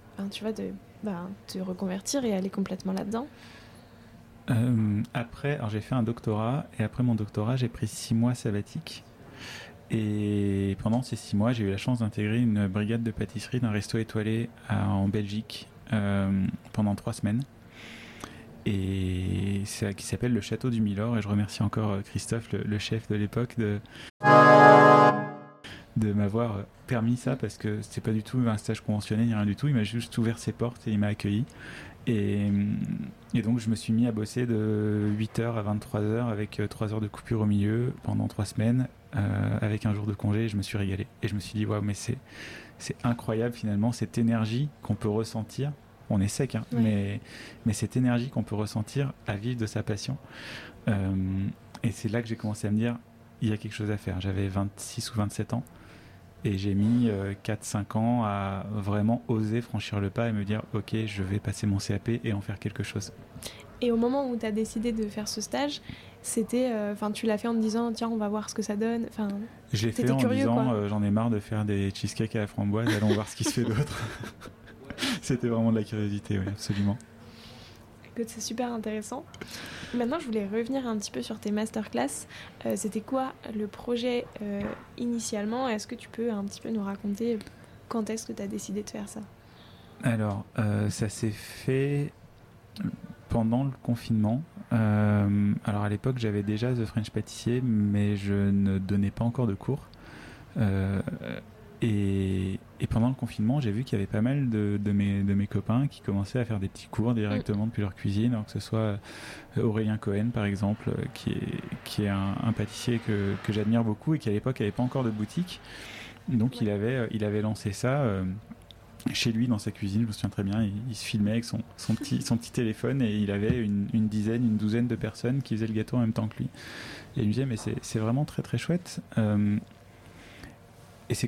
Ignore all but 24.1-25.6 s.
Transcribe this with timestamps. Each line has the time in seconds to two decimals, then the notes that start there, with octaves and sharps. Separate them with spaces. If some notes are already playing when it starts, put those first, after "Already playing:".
24.23 B2 D3 G#3 G#4